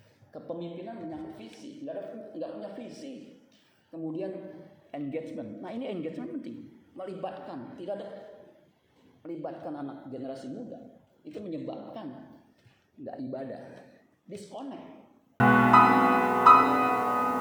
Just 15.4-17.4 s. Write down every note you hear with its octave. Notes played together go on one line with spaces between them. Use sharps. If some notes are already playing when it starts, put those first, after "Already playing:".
Already playing: B1 B2 G#3 B3 F#6
B5 D#6
B5 D#6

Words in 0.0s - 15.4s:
Kepemimpinan menyangkut visi, nggak nggak punya visi. Kemudian engagement. Nah ini engagement penting. Melibatkan, tidak ada melibatkan anak generasi muda itu menyebabkan nggak ibadah, disconnect.